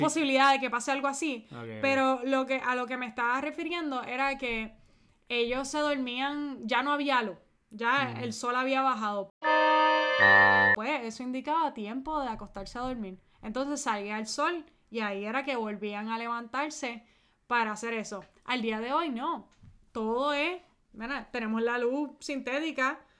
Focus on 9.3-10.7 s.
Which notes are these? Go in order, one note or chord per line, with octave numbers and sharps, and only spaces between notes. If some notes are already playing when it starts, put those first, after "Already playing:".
D#4 C5 D5 A6
G2 A6 A#6